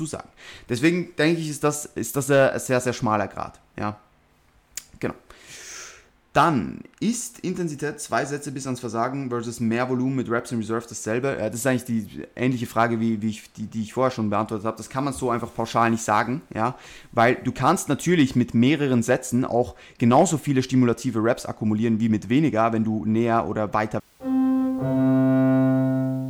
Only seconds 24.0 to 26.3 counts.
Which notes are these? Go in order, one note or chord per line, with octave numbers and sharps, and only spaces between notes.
C4
C3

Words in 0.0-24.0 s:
sagen. Deswegen denke ich, ist das, ist das ein sehr, sehr schmaler Grad, ja. Dann ist Intensität zwei Sätze bis ans Versagen versus mehr Volumen mit Reps in Reserve dasselbe. das ist eigentlich die ähnliche Frage, wie, wie ich, die, die ich vorher schon beantwortet habe. Das kann man so einfach pauschal nicht sagen, ja, weil du kannst natürlich mit mehreren Sätzen auch genauso viele stimulative Reps akkumulieren wie mit weniger, wenn du näher oder weiter